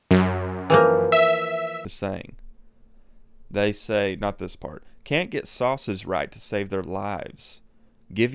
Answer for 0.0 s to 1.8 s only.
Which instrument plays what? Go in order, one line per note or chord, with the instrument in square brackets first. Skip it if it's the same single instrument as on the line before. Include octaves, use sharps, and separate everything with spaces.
[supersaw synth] F#2
[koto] E3 F3 A#3
[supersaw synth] E5